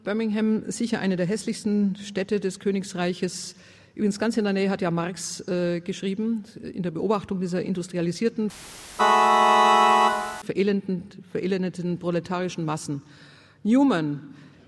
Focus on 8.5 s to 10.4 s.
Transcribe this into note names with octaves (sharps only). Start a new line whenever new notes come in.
G#3 A3 F#4 B5 D#6 E6